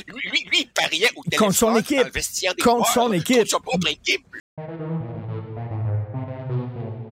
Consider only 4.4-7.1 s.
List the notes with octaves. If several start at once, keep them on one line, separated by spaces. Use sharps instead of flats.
D#3
E3
D#3
E3
A#2
A2
A2
A#2
A2
G#2
C3
C3
B2
A#2
A2